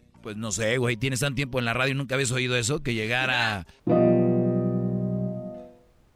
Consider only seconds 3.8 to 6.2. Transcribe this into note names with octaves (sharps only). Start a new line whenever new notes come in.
B1 F3 G3 B3 D#5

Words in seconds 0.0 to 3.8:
Pues no sé, güey. Tienes tan tiempo en la radio y nunca habías oído eso. Que llegara